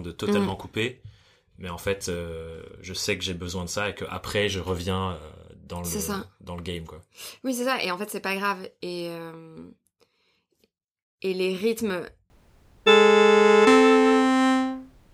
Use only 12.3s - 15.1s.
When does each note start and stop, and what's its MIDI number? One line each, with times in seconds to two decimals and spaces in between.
12.87 13.66 56
12.87 14.25 69
13.67 14.87 60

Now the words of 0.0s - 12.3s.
de totalement Mm. couper mais en fait euh, je sais que j'ai besoin de ça et que après je reviens euh, dans le ça. dans le game quoi Oui, c'est ça. Et en fait, c'est pas grave. Et euh, et les rythmes